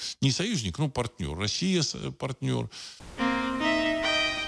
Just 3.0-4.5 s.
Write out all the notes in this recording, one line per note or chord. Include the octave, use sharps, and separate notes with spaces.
A#3 C4
D#4 E5
D#5 G5